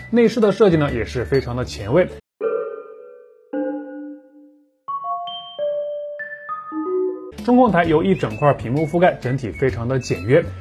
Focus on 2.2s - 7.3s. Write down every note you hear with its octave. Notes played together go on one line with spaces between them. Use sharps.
G#4 A4 B4 C#5
D4 C5
C#6
F5
G7
D5
A6
D#6
D#4
F#4
B4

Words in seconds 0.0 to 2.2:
内饰的设计呢，也是非常的前卫。